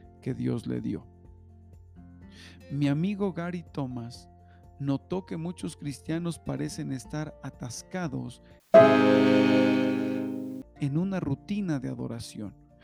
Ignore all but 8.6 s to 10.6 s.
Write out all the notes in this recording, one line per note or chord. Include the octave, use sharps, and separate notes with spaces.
G#2 C3 G#4 C5 E5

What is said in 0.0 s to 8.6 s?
que Dios le dio. Mi amigo Gary Thomas notó que muchos cristianos parecen estar atascados